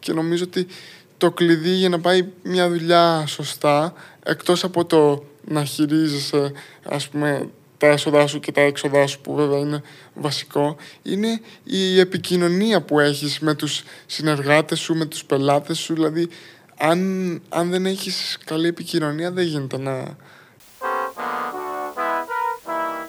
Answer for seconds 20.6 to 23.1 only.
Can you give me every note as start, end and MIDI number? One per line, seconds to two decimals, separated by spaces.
20.82 21.05 58
20.82 21.05 59
20.82 21.05 61
20.82 21.05 67
20.82 21.05 69
20.82 21.05 72
21.17 21.47 50
21.17 21.47 53
21.17 21.47 56
21.17 21.47 58
21.17 21.47 59
21.53 21.87 38
21.53 21.87 62
21.53 21.87 66
21.96 22.19 56
21.96 22.19 59
21.96 22.19 64
22.27 22.51 70
22.27 22.51 71
22.66 23.02 51
22.66 23.02 52
22.66 23.02 55
22.66 23.02 58
22.66 23.02 64